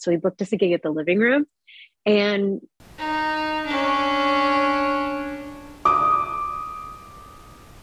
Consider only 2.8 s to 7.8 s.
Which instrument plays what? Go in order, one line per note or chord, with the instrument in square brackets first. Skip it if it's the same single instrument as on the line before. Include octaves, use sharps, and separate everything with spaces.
[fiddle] D#4
C#4 D4
[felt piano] D6 D#6